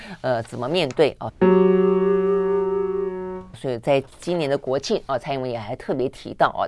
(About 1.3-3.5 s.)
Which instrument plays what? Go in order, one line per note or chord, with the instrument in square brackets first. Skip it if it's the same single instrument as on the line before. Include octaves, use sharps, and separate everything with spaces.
[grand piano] F#3 [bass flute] G4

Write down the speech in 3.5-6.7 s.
所以在今年的国庆啊，蔡英文也还特别提到啊。